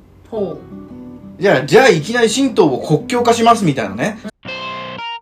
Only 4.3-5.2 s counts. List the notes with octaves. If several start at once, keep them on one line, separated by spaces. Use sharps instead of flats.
B1 C5
A#4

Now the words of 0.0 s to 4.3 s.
ほじゃあじゃあいきなり神道を国教化しますみたいなね、うん。